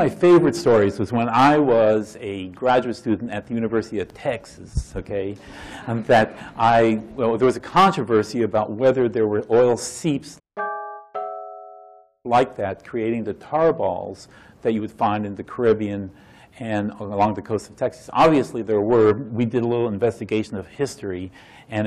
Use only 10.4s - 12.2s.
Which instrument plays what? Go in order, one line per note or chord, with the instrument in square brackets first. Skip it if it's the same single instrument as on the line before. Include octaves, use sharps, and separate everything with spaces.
[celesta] G#4 D#5 E5 G#5 D6 G6
G#4 C#5 E5 F#5 E6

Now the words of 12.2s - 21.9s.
like that creating the tar balls that you would find in the Caribbean and along the coast of Texas. Obviously, there were. We did a little investigation of history, and